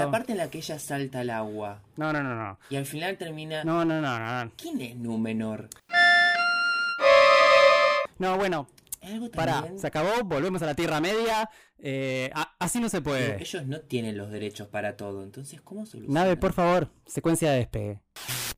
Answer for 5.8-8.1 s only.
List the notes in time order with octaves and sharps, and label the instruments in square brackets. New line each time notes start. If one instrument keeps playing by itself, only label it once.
[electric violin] F5 A6
F6
[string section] C#5 E5 D#6 [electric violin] D5 C6